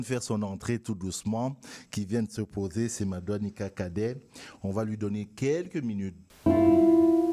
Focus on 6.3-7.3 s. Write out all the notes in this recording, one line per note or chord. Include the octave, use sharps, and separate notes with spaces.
E4 F4